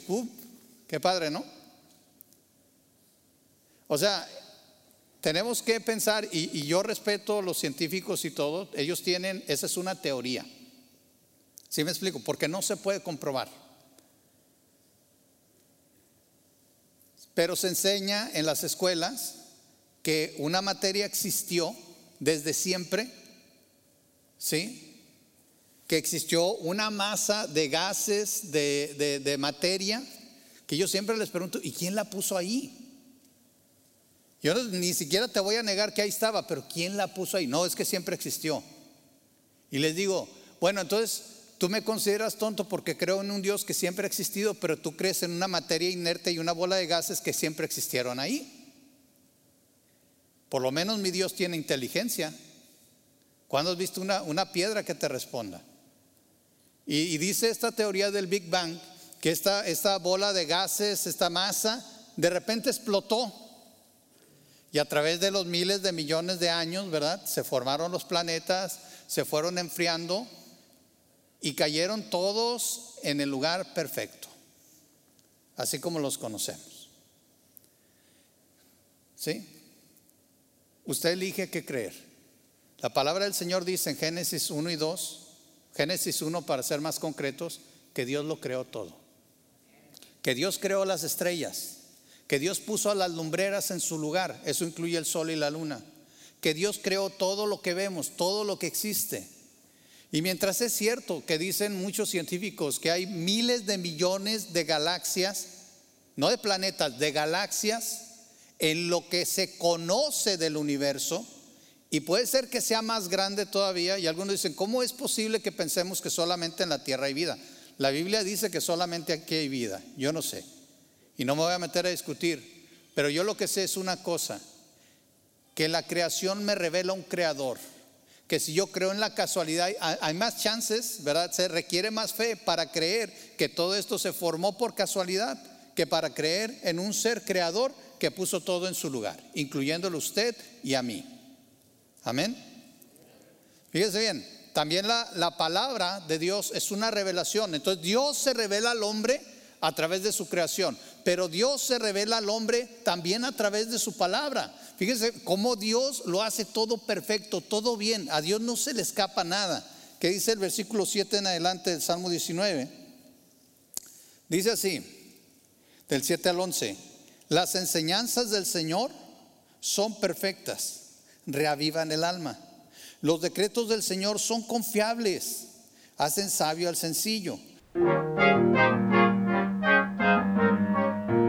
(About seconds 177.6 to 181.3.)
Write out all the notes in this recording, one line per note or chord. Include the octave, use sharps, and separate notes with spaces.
F3
D#3 G3 A#3 C#4
G3 C#4 G#4 C#5 F5
A#2
A#2 D#4 G4 C5
G2
G2 A#3 F4 G#4 C#5
G3 C#4 F4
C#4 G#4 D#5 G5
G2 D#4 G#4 C5 F5
G2
G#2 C4 D#4 A#4 C#5
C#4 G4 C#5
A#2